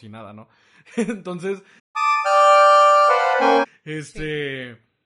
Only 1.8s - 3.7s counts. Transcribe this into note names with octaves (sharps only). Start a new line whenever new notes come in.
A5 D6 D#6
D5 G5 F6 G6
B4 C5 F5 F#5 A5
A#3 C#4 G5 G#5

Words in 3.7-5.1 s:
este.